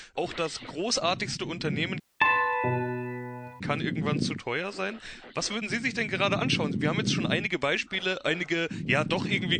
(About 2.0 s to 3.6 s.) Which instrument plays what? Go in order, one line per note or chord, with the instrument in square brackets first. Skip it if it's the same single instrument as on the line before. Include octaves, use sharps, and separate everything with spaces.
[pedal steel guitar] B4 A5 [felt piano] C6
[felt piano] B2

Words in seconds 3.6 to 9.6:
kann irgendwann zu teuer sein. Was würden Sie sich denn gerade anschauen? Wir haben jetzt schon einige Beispiele, einige ja doch irgendwie